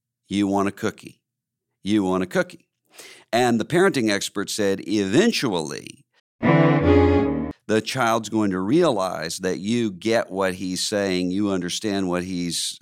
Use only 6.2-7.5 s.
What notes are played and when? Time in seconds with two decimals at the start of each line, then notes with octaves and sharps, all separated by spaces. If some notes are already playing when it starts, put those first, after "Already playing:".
6.43 D3 E3 C4
6.83 F2 C#4 D4 G#4
7.21 D#2